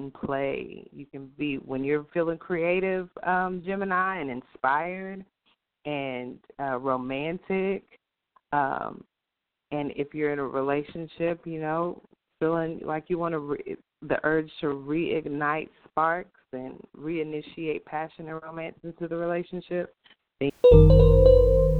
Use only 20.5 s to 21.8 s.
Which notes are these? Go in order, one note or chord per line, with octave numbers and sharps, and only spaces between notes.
B4
G1 F#2 D#3 A#4
C5
B4
C5